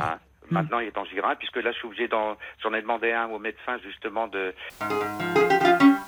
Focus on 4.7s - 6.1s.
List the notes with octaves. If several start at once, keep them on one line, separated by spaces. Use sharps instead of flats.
G#2
G#4
G#2
F3
G#4
F3
G4
F3 F4 G4
G3 C#4